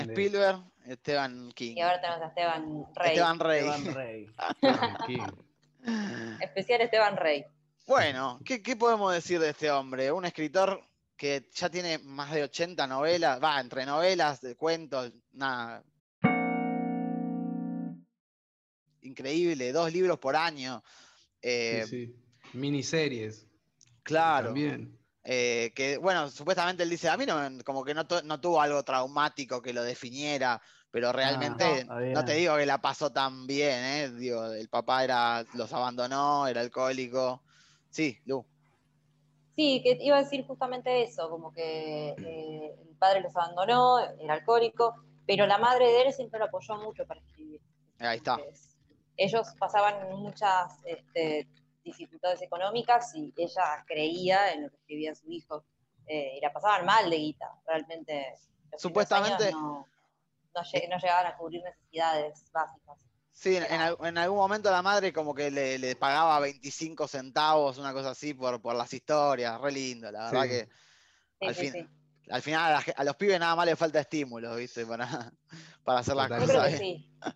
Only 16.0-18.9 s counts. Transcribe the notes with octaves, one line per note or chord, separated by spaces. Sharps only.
F3 A#3 C4 D4 A#4 F#5